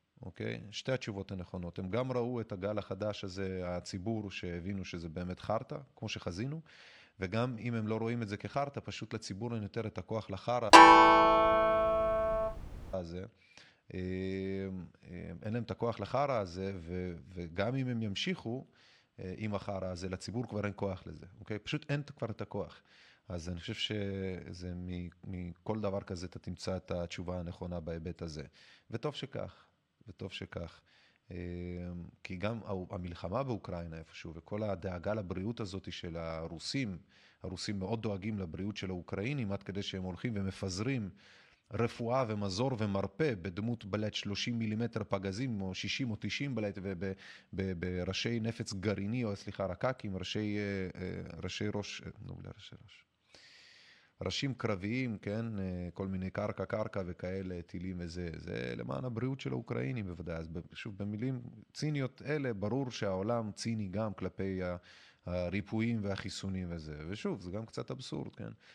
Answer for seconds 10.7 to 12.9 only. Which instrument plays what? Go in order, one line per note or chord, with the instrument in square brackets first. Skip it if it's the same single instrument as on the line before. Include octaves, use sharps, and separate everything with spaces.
[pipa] E3 G3 A3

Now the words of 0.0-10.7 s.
אוקיי? שתי התשובות הנכונות. הם גם ראו את הגל החדש הזה, הציבור שהבינו שזה באמת חרטא, כמו שחזינו, וגם אם הם לא רואים את זה כחרטא, פשוט לציבור אין יותר את הכוח לחרא